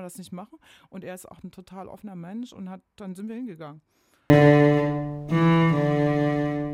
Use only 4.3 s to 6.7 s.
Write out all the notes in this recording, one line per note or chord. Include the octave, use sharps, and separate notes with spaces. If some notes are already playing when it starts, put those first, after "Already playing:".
Already playing: D3
E3
D3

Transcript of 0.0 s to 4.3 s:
das nicht machen? Und er ist auch ein total offener Mensch und hat, dann sind wir hingegangen.